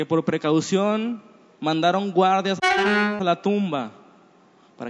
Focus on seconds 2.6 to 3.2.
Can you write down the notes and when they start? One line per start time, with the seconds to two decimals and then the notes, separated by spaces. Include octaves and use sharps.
2.63 F#4
2.70 G4
2.77 G3
2.85 G#3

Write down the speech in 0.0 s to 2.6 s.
por precaución mandaron guardias